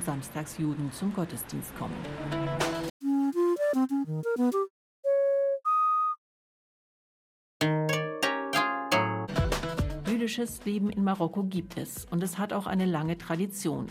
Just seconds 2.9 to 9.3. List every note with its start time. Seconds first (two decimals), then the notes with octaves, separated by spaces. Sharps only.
3.03 C#4
3.34 F4
3.58 D5
3.74 C4
3.90 C#4
4.06 D#3
4.24 A#4
4.37 B3
4.53 G4
5.05 C#5
5.65 D#6
7.61 D#3
7.89 C#5 D5
8.22 C#4 G4 A#5
8.53 F4 G#4 F5 G5
8.91 A2 F#3 G#4